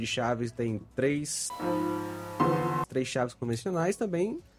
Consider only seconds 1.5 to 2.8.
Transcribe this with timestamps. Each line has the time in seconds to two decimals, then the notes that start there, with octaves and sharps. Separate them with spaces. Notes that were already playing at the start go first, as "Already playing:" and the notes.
Already playing: B5
1.59 G#2 F3
2.40 E2 D3 F3 C6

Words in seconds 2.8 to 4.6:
três chaves convencionais, também